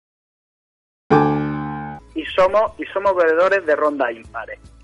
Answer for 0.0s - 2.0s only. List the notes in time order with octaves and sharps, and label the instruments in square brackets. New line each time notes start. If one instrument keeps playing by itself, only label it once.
[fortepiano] D2 D3 A4 G5 G#5 D6